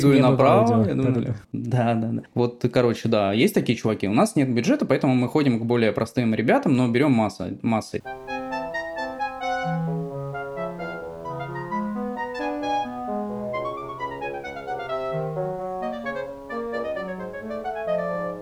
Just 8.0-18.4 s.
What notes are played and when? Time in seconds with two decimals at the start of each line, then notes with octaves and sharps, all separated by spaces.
8.04 C3 G5
8.27 C4 G#5
8.50 E3 A5
8.73 E3 A#5
8.95 C4 A5
9.18 C4 G#5
9.41 C4 F#5
9.64 E3
9.87 C#3
10.10 C#3
10.32 C#3 F5
10.55 F3 E5
10.78 E2 F5
11.01 E2
11.24 C#3 B5
11.39 F5
11.47 F3
11.54 A#5
11.69 G#3 B5
11.92 B3
12.15 B3 A#5
12.33 A5
12.38 D4 G#5
12.61 B2 G#5
12.84 B3
13.07 G#3
13.29 B2
13.52 C#2 C6
13.63 C#6
13.75 C3 D6
13.87 C#6
13.98 C#2 B5
14.09 A#5
14.21 C#2 G#5
14.32 G5
14.43 C#2 F#5
14.55 F5
14.66 C3 F#5
14.77 F5
14.89 C3 E5
15.12 D#3
15.35 F#3
15.58 F#3
15.80 A#3 D#5
15.92 D5
16.03 C#3 C#5
16.15 C5
16.26 C#3
16.49 A#3 D5
16.72 C#2 D5
16.83 D#5
16.94 F#3 D5
17.06 C#5
17.17 G#2 C5
17.33 C#5
17.40 A3
17.48 D5
17.63 A3 F#5
17.75 G#5
17.86 F3 D#5
17.98 D5
18.09 G#2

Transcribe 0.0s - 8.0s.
Я двигаю направо. Я думаю, да, да, да. Вот, короче, да, есть такие чуваки. У нас нет бюджета, поэтому мы ходим к более простым ребятам, но берем масса, массой,